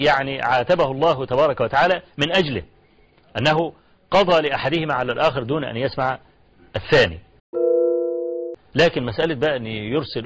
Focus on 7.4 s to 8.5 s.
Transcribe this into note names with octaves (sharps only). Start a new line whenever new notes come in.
F4 A#4 B4 E5